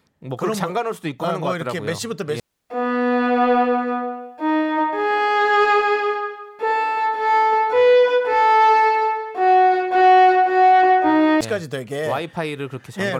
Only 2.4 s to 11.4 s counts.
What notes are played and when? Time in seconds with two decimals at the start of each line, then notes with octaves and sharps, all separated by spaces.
2.75 B3
4.40 D#4
4.96 G#4
6.62 A4
7.16 A4
7.72 B4
8.27 A4
9.38 F#4
9.93 F#4
10.48 F#4
11.04 D#4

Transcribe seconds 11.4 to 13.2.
시까지 되게 와이파이를 그렇게 잠가 예, 놓고.